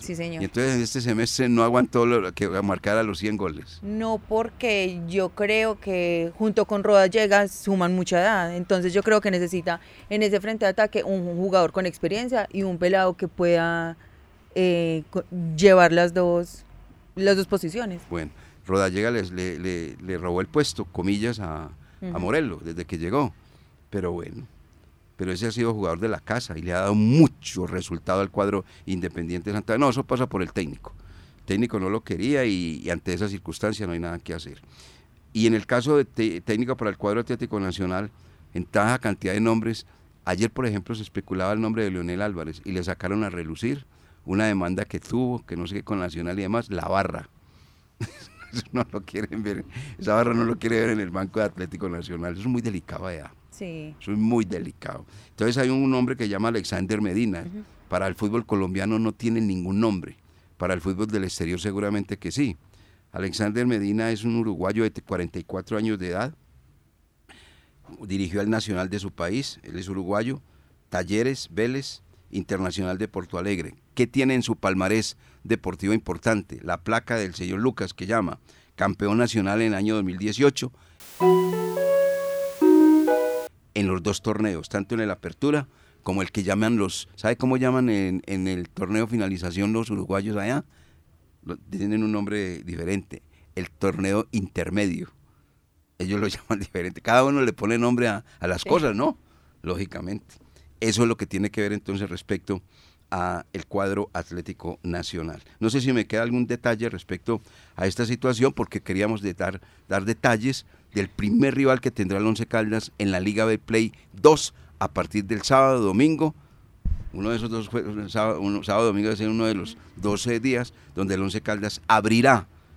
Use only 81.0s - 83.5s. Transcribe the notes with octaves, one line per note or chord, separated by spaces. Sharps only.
F3 F#4 F#5 B5
A4
C#5
D#4 F#4
D#4
B4 D#5 G#5